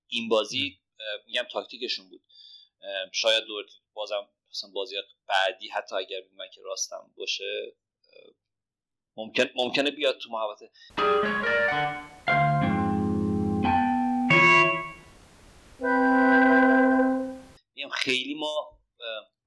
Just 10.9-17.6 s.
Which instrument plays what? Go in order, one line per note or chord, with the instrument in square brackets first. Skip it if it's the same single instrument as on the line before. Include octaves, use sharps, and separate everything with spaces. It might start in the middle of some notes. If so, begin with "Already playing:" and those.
[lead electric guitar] G3 G#4
G#3 C#5
A#4 D5
D3 F#5
[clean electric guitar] D2 C5 F5
F2 G#2 C4
B3 G5 A5
[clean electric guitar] E3 F4 [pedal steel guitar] E4 C#5
[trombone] C4 [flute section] B4 E5 G6